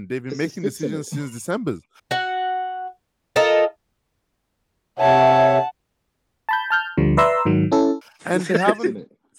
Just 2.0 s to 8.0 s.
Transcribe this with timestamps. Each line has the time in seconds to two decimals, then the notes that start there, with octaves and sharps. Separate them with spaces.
2.11 F#4 F#5
3.36 F4 A4 A#4 D#5
5.00 C3 C#5 E5 F#5 A5
6.49 A5 B5 G6
6.70 A5 F6 G6
6.97 D2 D3 F3 G3
7.17 B4 D5 E5 A#5 C6 E6
7.45 G#2 D#3 F#3
7.72 C#4 E4 A4